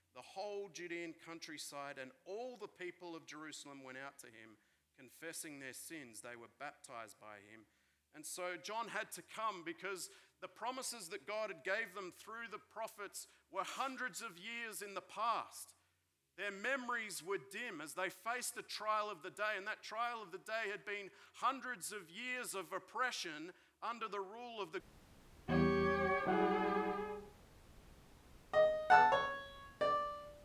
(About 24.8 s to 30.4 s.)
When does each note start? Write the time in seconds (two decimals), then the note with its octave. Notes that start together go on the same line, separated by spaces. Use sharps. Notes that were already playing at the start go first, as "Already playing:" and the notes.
25.49 E2 G3 G4 C#5
26.27 F#3 G3 E4 G#4 F#5
28.53 D#5
28.90 F#5 A5 E6
29.12 C#5
29.81 D5